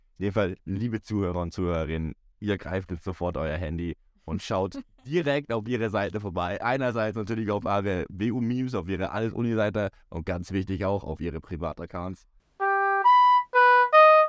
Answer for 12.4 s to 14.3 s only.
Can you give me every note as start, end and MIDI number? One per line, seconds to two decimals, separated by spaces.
12.61 13.03 67
13.04 13.38 83
13.54 13.83 71
13.93 14.22 75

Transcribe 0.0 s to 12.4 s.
In dem Fall, liebe Zuhörer und Zuhörerinnen, ihr greift jetzt sofort euer Handy und schaut direkt auf ihre Seite vorbei. Einerseits natürlich auf eure WU-Memes, auf ihre Alles-Uni-Seite und ganz wichtig auch auf ihre Privataccounts.